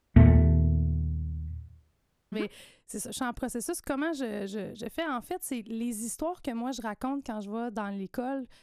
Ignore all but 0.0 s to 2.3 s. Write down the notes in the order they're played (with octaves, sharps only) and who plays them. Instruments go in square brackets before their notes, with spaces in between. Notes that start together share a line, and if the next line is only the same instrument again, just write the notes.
[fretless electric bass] D#2 A#2 A3 B3